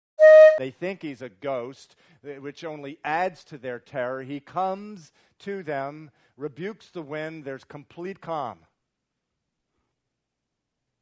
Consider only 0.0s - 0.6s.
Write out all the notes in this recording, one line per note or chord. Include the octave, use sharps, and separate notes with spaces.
D#5